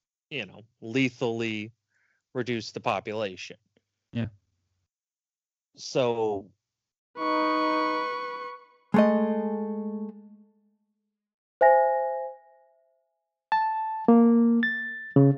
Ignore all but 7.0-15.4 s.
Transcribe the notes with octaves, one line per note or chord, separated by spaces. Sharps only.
D#4 B4 C#6
G#3 A3 D#5
C5 E5 G#5 A#6
A5
A#3
A6
C#3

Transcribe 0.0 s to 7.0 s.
you know, lethally reduce the population. Yeah. So,